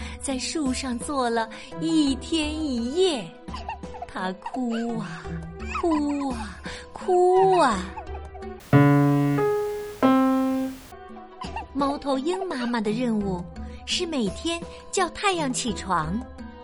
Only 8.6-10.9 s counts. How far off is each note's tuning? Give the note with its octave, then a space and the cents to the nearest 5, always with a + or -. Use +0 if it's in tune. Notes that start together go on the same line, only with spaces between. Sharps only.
D3 -45
G#4 +5
C4 +10